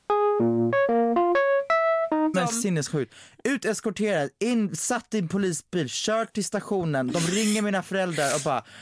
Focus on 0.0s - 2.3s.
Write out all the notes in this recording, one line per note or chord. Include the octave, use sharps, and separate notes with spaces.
G#4
A#2
C#5
A#3
F4
C#5
E5
D#4